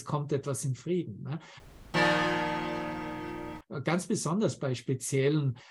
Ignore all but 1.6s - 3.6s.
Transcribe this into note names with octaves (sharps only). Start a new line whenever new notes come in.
A#2 D#3 F3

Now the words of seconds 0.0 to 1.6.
kommt etwas in Frieden. Ne?